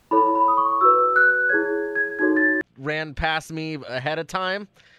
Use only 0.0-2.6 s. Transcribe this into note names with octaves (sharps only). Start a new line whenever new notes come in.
E4 A4 C#5 B5
B5
D#6
C#6
F#4 B4 E6
F#6
E4 G#4 C#5 G#6
G#6
D#4 F#4 A4 C#5 G#6
A6